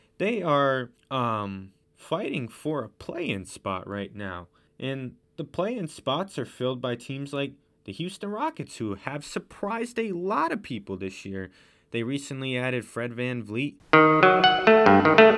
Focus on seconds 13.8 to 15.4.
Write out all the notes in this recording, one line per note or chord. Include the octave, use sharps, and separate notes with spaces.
D#3
F#3
F#5
A3
G2
D#3
A3